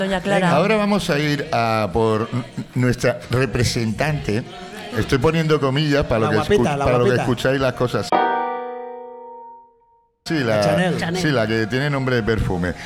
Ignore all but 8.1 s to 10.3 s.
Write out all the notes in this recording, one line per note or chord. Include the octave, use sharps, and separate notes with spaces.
B3 G4 A#4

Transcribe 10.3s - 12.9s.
Sí, la, La Chanel. Chanel. sí, la que tiene nombre de perfume.